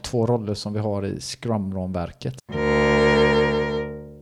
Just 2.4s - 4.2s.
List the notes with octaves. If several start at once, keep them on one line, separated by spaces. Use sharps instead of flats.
D2 A#4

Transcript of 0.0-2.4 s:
Två roller som vi har i Scrum-ramverket.